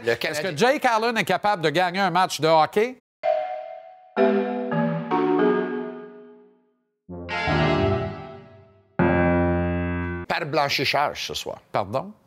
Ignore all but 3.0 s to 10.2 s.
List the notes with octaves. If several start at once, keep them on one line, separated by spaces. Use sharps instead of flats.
D#5 E5 F#5
G#3 B3 C4 G4 B4 E5
E3 A#3
D4 F4 F#4 A4 F#5 A#5
F#3 B3 G#4
F2
G#3 A4 F5
D#2 A#2 D3 D4 G4 E5 F#5
G2 B2 D3
F2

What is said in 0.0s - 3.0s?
Le Est-ce que Jake Allen est capable de gagner un match de hockey?